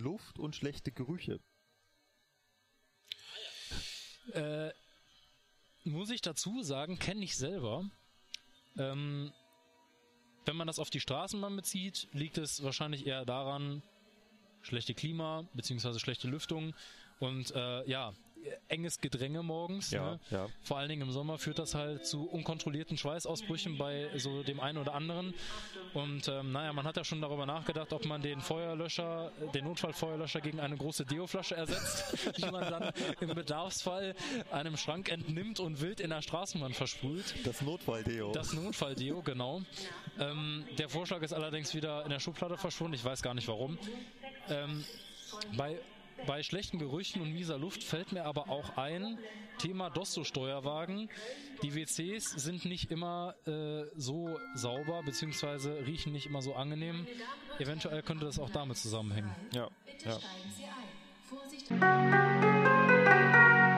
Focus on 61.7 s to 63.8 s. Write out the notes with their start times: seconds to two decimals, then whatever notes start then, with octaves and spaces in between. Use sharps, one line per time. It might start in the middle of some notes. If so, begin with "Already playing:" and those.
Already playing: C#3 F#3 A#3
61.82 F#4
62.12 G4
62.42 G#4
62.65 C5
62.88 B4
63.06 F#4 G4
63.33 A#4